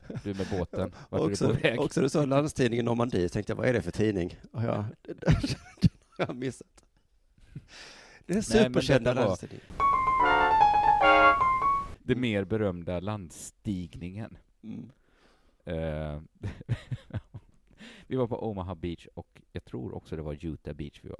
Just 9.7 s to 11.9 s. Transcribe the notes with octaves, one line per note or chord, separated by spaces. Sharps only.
C#6
C6
C6
D4 F#4 A4 C5 F5 B5
A#5
A5
A5
G#5
G#5
A5
G#5
D#4 G#4 C#5 F5 G5
C#6
C6
C#6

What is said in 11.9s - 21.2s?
Det mer berömda landstigningen. Mm. Vi var på Omaha Beach och jag tror också det var Utah Beach vi var